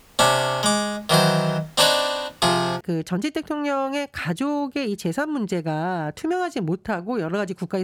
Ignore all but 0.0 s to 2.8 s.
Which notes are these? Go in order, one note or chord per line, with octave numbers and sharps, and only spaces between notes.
C3 C#4 D4
G#3 D6
D#3 E3 F#3 C5
C4 D4 D#4 B4 C#5 D5
C3 F3 G#4